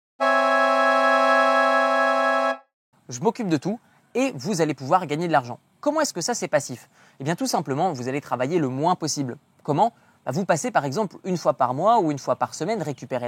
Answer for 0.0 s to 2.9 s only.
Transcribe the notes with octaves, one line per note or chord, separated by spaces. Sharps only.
C4 C#5 E5 G#5